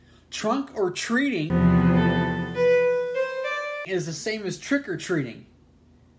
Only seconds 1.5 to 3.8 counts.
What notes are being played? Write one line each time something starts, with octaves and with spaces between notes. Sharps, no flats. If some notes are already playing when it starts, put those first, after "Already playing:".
Already playing: E2 C3 F3 B3
A4
B4
C5
D5